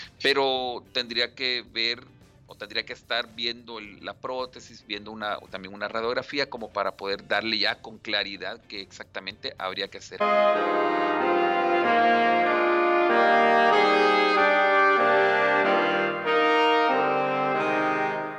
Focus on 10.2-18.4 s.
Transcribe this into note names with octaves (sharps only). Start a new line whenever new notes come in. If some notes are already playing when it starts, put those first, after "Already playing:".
Already playing: G#3 C4 F4 G#4 D#5
G2 F3 G#3 D#4
G2 F3 C4 F4
G#2 F3 A#3
G#3 D4 F4
D#3 G3 A#3
G3 C4 D#4 G#4
G3 D4 G4 D5
C3 G3 A#3 D4
G2 D#3 G3 C4 F4
A#3 D#4 A#4
D3 G3 C4
C3 D#3 G#3 D#4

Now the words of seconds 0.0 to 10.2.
Pero tendría que ver o tendría que estar viendo la prótesis, viendo también una radiografía como para poder darle ya con claridad que exactamente habría que hacer